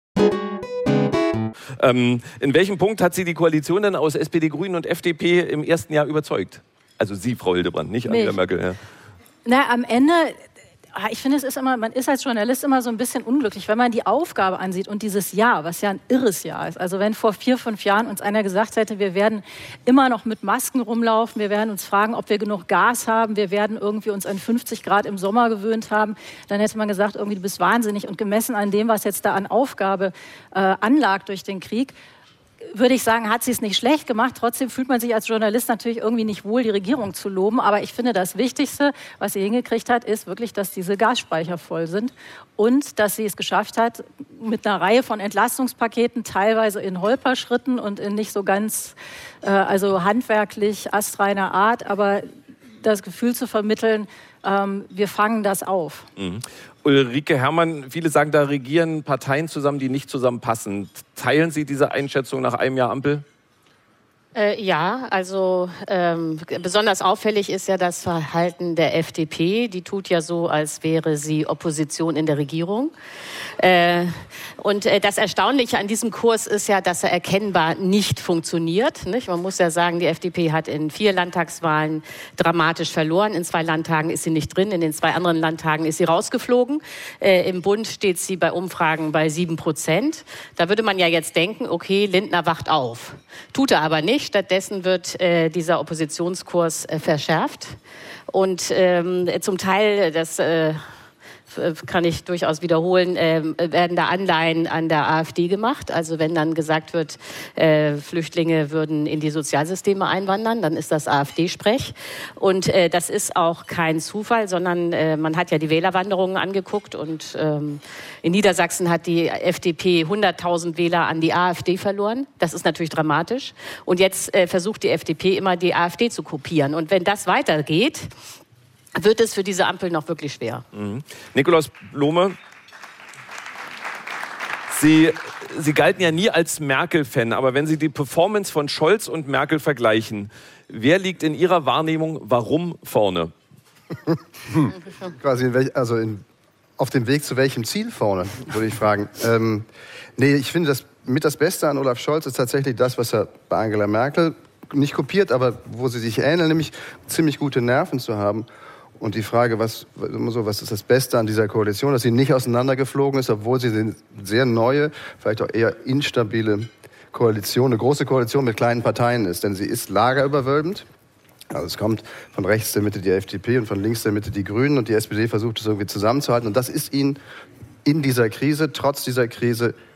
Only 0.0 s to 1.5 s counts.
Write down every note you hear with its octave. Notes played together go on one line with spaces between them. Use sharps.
G3 B3 D4 D#4 F4 G#4
G3 G#3 F#4 G#4
B4
C#3 E3 G#3 B3 C4 D4
E4 F#4 G#4
A2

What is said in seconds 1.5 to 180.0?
ähm, in welchem Punkt hat Sie die Koalition denn aus SPD, Grünen und FDP im ersten Jahr überzeugt? Also Sie, Frau Hildebrand, nicht Angela Mich. Merkel. Ja. Na, am Ende, ich finde, es ist immer, man ist als Journalist immer so ein bisschen unglücklich, wenn man die Aufgabe ansieht und dieses Jahr, was ja ein irres Jahr ist. Also wenn vor vier, fünf Jahren uns einer gesagt hätte, wir werden immer noch mit Masken rumlaufen, wir werden uns fragen, ob wir genug Gas haben, wir werden irgendwie uns an 50 Grad im Sommer gewöhnt haben, dann hätte man gesagt, irgendwie du bist wahnsinnig. Und gemessen an dem, was jetzt da an Aufgabe äh, anlag durch den Krieg, würde ich sagen, hat sie es nicht schlecht gemacht. Trotzdem fühlt man sich als Journalist natürlich irgendwie nicht wohl, die Regierung zu loben. Aber ich finde, das Wichtigste, was sie hingekriegt hat, ist wirklich, dass diese Gasspeicher voll sind und dass sie es geschafft hat, mit einer Reihe von Entlastungspaketen, teilweise in Holperschritten und in nicht so ganz, äh, also handwerklich astreiner Art, aber das Gefühl zu vermitteln, ähm, wir fangen das auf. Mhm. Ulrike Herrmann, viele sagen, da regieren Parteien zusammen, die nicht zusammenpassen. Teilen Sie diese Einschätzung nach einem Jahr Ampel? Äh, ja, also ähm, besonders auffällig ist ja das Verhalten der FDP. Die tut ja so, als wäre sie Opposition in der Regierung. Äh, und äh, das Erstaunliche an diesem Kurs ist ja, dass er erkennbar nicht funktioniert. Nicht? Man muss ja sagen, die FDP hat in vier Landtagswahlen dramatisch verloren. In zwei Landtagen ist sie nicht drin, in den zwei anderen Landtagen ist sie rausgeflogen. Äh, Im Bund steht sie bei Umfragen bei sieben Prozent. Da würde man ja jetzt denken, okay, Lindner wacht auf. Tut er aber nicht nicht. Stattdessen wird äh, dieser Oppositionskurs äh, verschärft. Und ähm, zum Teil, das äh, äh, kann ich durchaus wiederholen, äh, werden da Anleihen an der AfD gemacht. Also wenn dann gesagt wird, äh, Flüchtlinge würden in die Sozialsysteme einwandern, dann ist das AfD-Sprech. Und äh, das ist auch kein Zufall, sondern äh, man hat ja die Wählerwanderungen angeguckt und ähm, in Niedersachsen hat die FDP 100.000 Wähler an die AfD verloren. Das ist natürlich dramatisch. Und jetzt äh, versucht die FDP immer die AfD zu kopieren. Und wenn das weitergeht, wird es für diese Ampel noch wirklich schwer. Mhm. Nikolaus Blome, Sie, Sie galten ja nie als Merkel-Fan, aber wenn Sie die Performance von Scholz und Merkel vergleichen, wer liegt in Ihrer Wahrnehmung warum vorne? hm. Quasi in welch, also in, auf dem Weg zu welchem Ziel vorne, würde ich fragen. ähm, nee, ich finde, das mit das Beste an Olaf Scholz ist tatsächlich das, was er bei Angela Merkel nicht kopiert, aber wo sie sich ähneln, nämlich ziemlich gute Nerven zu haben. Und die Frage, was, so, was ist das Beste an dieser Koalition, dass sie nicht auseinandergeflogen ist, obwohl sie eine sehr neue, vielleicht auch eher instabile Koalition, eine große Koalition mit kleinen Parteien ist. Denn sie ist lagerüberwölbend. Also es kommt von rechts der Mitte die FDP und von links der Mitte die Grünen und die SPD versucht es irgendwie zusammenzuhalten. Und das ist ihnen in dieser Krise, trotz dieser Krise,